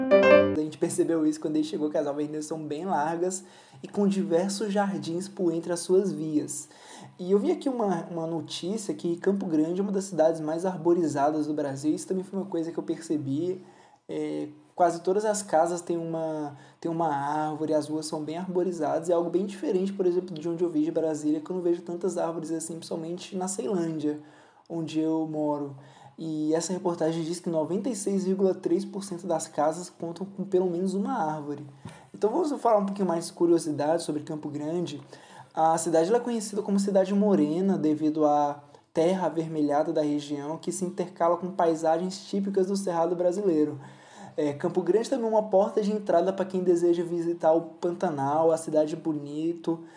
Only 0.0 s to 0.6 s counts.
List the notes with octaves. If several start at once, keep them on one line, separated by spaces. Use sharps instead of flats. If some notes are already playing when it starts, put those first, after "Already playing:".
Already playing: C4
G3 D5
C5
G2 D5